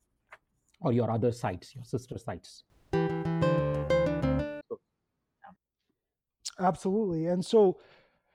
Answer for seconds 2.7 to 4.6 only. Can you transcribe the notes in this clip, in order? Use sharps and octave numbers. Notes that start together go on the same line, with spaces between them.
E3 G4
E3
E3
D3 C5
D2
D2
E3 C5
D2 D4
D2 C4
D4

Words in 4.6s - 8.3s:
So Absolutely. And so